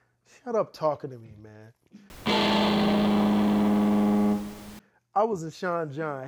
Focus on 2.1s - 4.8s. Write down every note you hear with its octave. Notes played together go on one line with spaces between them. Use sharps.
G#2 G#3 D4 E4 A#4 A5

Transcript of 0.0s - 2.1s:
Shut up talking to me, man.